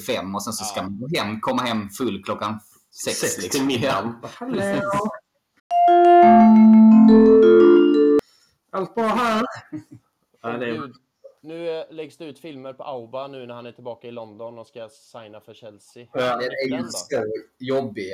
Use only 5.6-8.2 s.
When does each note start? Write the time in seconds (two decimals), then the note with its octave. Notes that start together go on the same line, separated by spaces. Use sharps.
5.71 F5
5.88 F4
6.05 F5
6.22 A3
6.40 A3
6.56 A3
6.73 A3
6.92 C4
7.08 A4
7.26 A4
7.43 F4
7.60 D4
7.76 D4
7.94 A4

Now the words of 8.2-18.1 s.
Allt bra här? Ja, det är... Nu eh, läggs det ut filmer på Auba nu när han är tillbaka i London och ska signa för Chelsea. Ja, Den är ju så jobbig